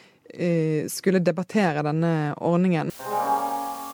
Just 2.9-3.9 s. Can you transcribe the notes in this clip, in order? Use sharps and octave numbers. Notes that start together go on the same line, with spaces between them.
C3
G#3
G3
A#3
C#4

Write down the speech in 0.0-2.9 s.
eh, skulle debattere denne ordningen.